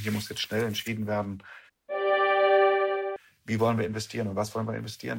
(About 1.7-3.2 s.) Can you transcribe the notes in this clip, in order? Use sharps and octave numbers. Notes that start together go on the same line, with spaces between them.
G4 D5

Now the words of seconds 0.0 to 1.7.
Hier muss jetzt schnell entschieden werden,